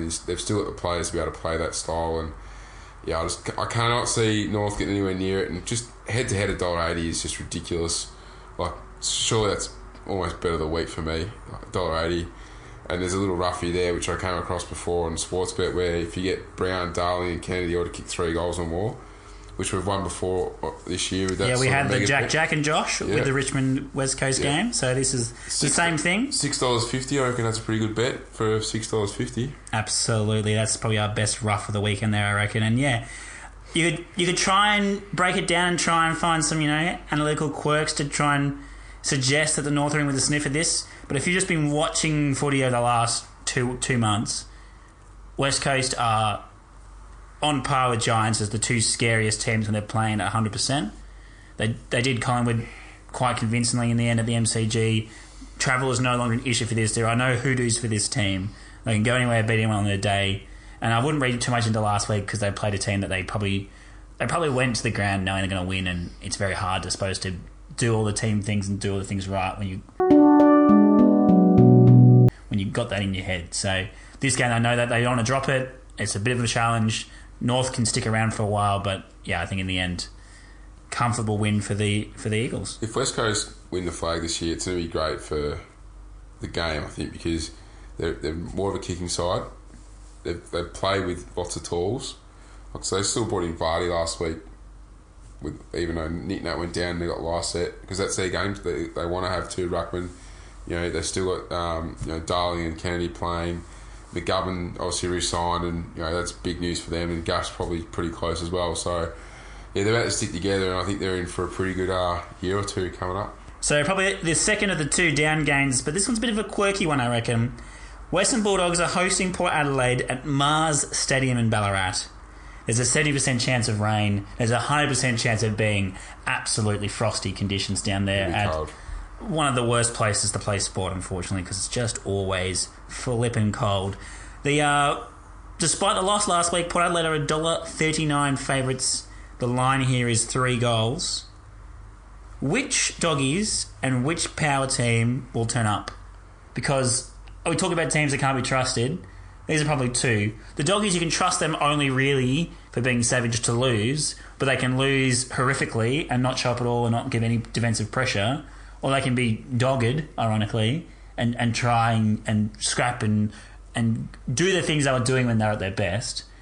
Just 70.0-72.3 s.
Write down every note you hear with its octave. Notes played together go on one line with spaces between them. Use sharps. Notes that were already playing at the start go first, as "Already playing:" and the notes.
Already playing: F#4
D4
D5
G#3
B3
F#3
B2
B2